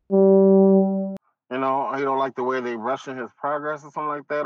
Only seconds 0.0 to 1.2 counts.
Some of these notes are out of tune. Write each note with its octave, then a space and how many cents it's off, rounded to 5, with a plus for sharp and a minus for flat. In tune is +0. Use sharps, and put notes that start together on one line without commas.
G3 -20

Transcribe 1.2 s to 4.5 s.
You know, he don't like the way they rushing his progress or something like that,